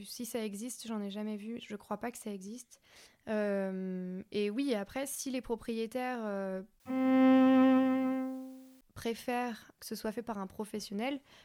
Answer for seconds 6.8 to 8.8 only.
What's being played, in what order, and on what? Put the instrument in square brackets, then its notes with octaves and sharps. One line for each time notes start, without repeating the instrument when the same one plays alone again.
[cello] C4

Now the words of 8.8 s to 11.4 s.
euh, préfèrent que ce soit fait par un professionnel,